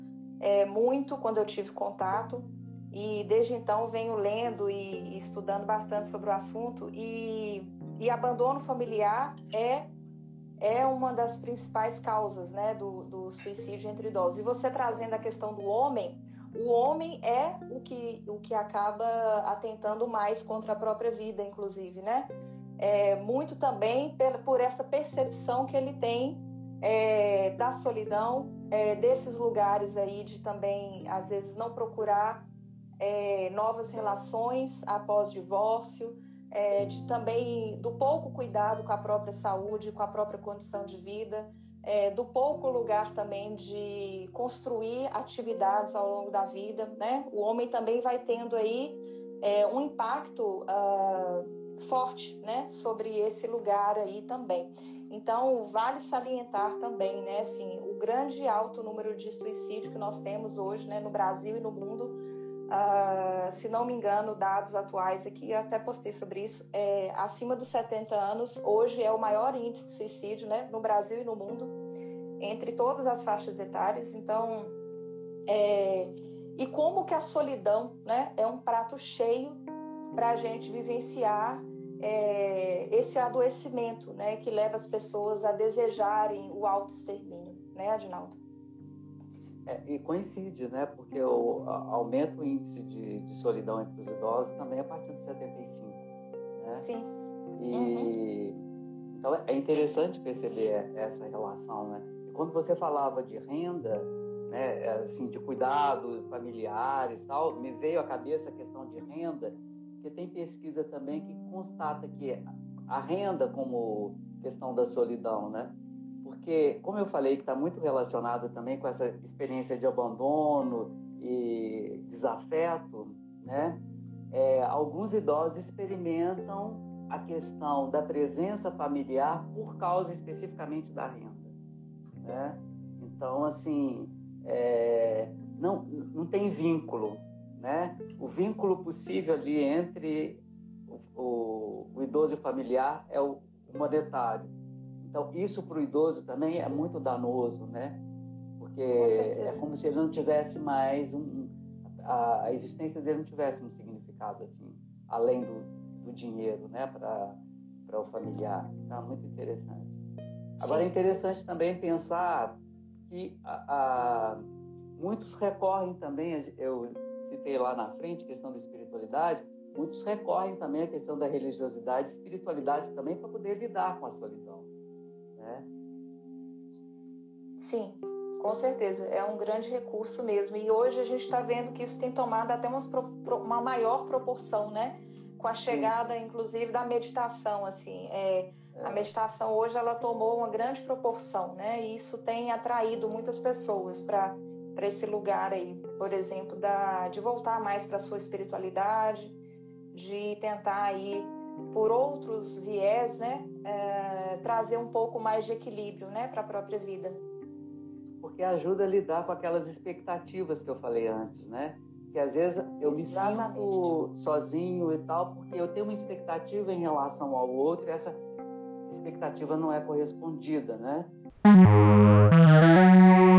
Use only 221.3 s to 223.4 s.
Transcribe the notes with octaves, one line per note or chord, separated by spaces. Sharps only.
G#3
F#3
G#2
E3
D#3
E3
F#3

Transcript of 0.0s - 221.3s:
é, muito quando eu tive contato e desde então venho lendo e, e estudando bastante sobre o assunto e, e abandono familiar é é uma das principais causas, né, do, do suicídio entre idosos. E você trazendo a questão do homem, o homem é o que, o que acaba atentando mais contra a própria vida, inclusive, né? É, muito também por, por essa percepção que ele tem é, da solidão, é, desses lugares aí de também, às vezes, não procurar é, novas relações após divórcio, é, de também do pouco cuidado com a própria saúde, com a própria condição de vida é, do pouco lugar também de construir atividades ao longo da vida, né? O homem também vai tendo aí é, um impacto uh, forte, né, sobre esse lugar aí também. Então, vale salientar também, né, assim, o grande alto número de suicídio que nós temos hoje, né, no Brasil e no mundo. Uh, se não me engano, dados atuais aqui, eu até postei sobre isso, é, acima dos 70 anos, hoje é o maior índice de suicídio né, no Brasil e no mundo entre todas as faixas etárias. Então, é, e como que a solidão né, é um prato cheio para a gente vivenciar é, esse adoecimento né, que leva as pessoas a desejarem o autoextermínio, né, Adinaldo? É, e coincide, né? Porque o, aumenta o índice de, de, solidão entre os idosos também a partir dos 75. Né? Sim. E, uhum. Então é interessante perceber essa relação, né? quando você falava de renda, né, assim, de cuidado familiar e tal, me veio à cabeça a questão de renda, porque tem pesquisa também que constata que a renda como questão da solidão, né? Porque, como eu falei, que está muito relacionado também com essa experiência de abandono e desafeto, né? É, alguns idosos experimentam a questão da presença familiar por causa especificamente da renda né? Então, assim, é, não, não tem vínculo, né? O vínculo possível ali entre o, o, o idoso e o familiar é o, monetário. Então, isso para o idoso também é muito danoso, né? Porque é como se ele não tivesse mais um, a, a, existência dele não tivesse um significado assim, além do, do dinheiro, né? Para o familiar. Então, é muito interessante. Agora é interessante também pensar que a, a, muitos recorrem também, eu citei lá na frente, questão da espiritualidade, muitos recorrem também à questão da religiosidade, espiritualidade também para poder lidar com a solidão, Sim, com certeza, é um grande recurso mesmo. E hoje a gente está vendo que isso tem tomado até umas, uma maior proporção, né? Com a chegada, Sim. inclusive, da meditação, assim. É, a meditação hoje ela tomou uma grande proporção, né? E isso tem atraído muitas pessoas para para esse lugar aí, por exemplo, da, de voltar mais para a sua espiritualidade, de tentar aí por outros viés, né, é, trazer um pouco mais de equilíbrio, né, para a própria vida. Porque ajuda a lidar com aquelas expectativas que eu falei antes, né? Que às vezes eu Exatamente. me sinto sozinho e tal, porque eu tenho uma expectativa em relação ao outro, e essa expectativa não é correspondida, né?